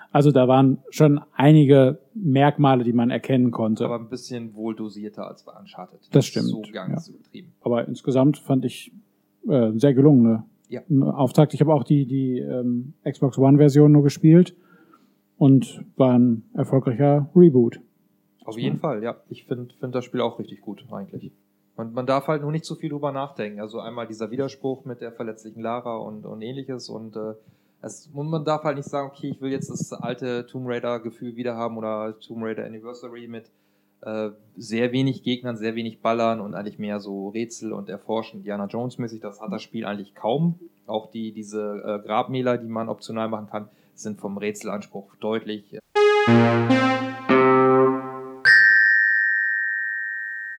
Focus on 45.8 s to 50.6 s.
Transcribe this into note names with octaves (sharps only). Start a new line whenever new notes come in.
G#4
A#2
C4
C3
G6 A6 A#6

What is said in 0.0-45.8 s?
also da waren schon einige Merkmale, die man erkennen konnte. aber Aber, ein bisschen wohl dosierter als bei Uncharted. Das stimmt, So ganz übertrieben. insgesamt fand ich äh, sehr gelungene Ja. Auftakt. Ich habe auch die, die ähm, Xbox One-Version nur gespielt und war ein erfolgreicher Reboot. Auf jeden Fall, ja. Ich finde find das Spiel auch richtig gut, eigentlich. Man, man darf halt nur nicht zu viel drüber nachdenken. Also einmal dieser Widerspruch mit der verletzlichen Lara und, und ähnliches und äh, es, und man darf halt nicht sagen, okay, ich will jetzt das alte Tomb Raider-Gefühl wieder haben oder Tomb Raider Anniversary mit äh, sehr wenig Gegnern, sehr wenig Ballern und eigentlich mehr so Rätsel und Erforschen. Diana Jones-mäßig, das hat das Spiel eigentlich kaum. Auch die, diese äh, Grabmäler, die man optional machen kann, sind vom Rätselanspruch deutlich äh,